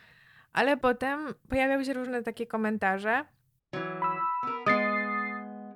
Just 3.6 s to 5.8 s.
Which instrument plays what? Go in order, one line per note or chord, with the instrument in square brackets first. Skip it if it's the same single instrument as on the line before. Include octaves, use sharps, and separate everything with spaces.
[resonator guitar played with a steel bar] E3 F#3
[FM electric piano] B5 E6
[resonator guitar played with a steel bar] B3 A#4
[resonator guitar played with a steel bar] G#3 B3 [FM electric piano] D#6 A6 C7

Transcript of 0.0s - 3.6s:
Ale potem pojawiały się różne takie komentarze.